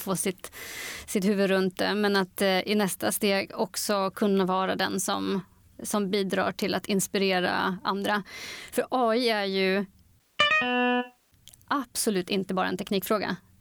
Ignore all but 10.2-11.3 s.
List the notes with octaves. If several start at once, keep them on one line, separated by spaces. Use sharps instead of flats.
D5
D#5
B3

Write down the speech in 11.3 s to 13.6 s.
absolut inte bara en teknikfråga.